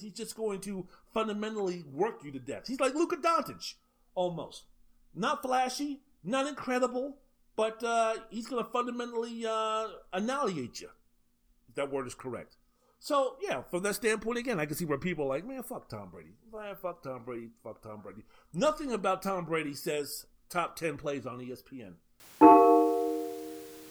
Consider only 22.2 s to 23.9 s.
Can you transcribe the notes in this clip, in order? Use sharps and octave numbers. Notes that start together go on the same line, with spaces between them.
D#4 G4 A#4 F5